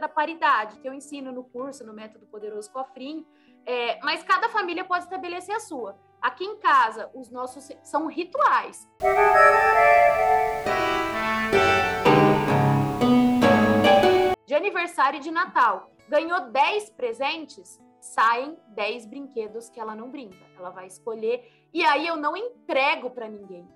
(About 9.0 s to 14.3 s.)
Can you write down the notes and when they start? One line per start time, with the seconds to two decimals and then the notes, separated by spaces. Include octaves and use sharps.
9.01 G4 D#5 E5 F#5
9.15 G#4 F#5 G5 A5
9.33 D5 D#5 E6 G#6
9.52 A4 G5 A5
9.73 D5 E5 F5
10.17 A4 F#5
10.66 E4 F#4 G4 D#5
11.13 A3
11.53 F#2 G4 A4 F#5 G5
12.05 D3 G#3 D#4 G4 B4
12.48 G#2 C#3
13.01 B3
13.42 G#2 A3 C#5 G#5
13.84 D5 G5 G#5
14.03 F#4